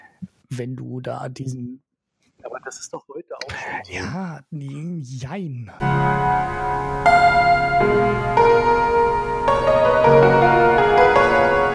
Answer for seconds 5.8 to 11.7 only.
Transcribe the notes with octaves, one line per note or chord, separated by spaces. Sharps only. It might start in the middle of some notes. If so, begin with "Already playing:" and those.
Already playing: C#3 F3 G#3 F#5
F5
B2 G#3
A#4
C#5
D#5
B4
C#3 F#3 A#3 A#4
F#4
F4
G#4
B4
C#5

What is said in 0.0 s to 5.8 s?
wenn du da diesen aber das ist doch heute auch schon. Ja, jein.